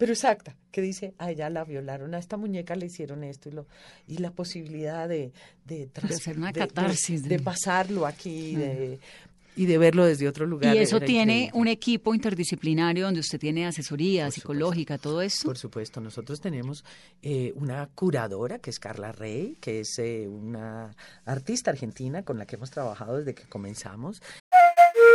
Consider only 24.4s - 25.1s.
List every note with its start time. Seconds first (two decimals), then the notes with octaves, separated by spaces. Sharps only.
24.53 F#5
24.60 F5
24.78 F5
24.96 A#4